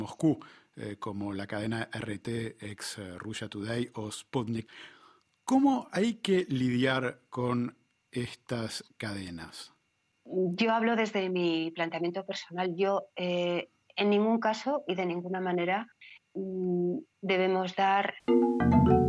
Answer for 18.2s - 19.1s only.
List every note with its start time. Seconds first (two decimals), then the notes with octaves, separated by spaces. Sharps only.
18.28 B3 C4 F4 A#4
18.42 G#5
18.60 E2 C3 F3 A#3
18.72 D2 C#3 G3 B3 A5
18.86 F#4 A4 F#5